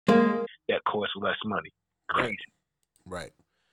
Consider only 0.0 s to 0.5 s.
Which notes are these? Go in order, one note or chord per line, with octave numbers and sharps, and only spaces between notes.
G#3 A#3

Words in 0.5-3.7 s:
that costs less money. Crazy. Right.